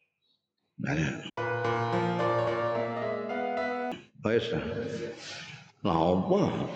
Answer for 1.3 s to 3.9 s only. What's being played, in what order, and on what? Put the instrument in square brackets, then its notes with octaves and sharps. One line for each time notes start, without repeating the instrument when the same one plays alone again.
[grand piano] A#2 B4
A#2
F3
A#2 D5
C#5
A#2 D5
A#3 E5
D#5
G#3 E5
B3 F5
B3 E5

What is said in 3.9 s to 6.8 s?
wes lah apa?